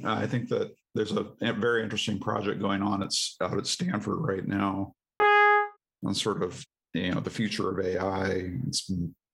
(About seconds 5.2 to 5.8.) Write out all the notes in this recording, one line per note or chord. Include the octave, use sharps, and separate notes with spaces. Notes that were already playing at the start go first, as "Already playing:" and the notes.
Already playing: G#4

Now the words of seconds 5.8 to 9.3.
on sort of you know the future of AI. It's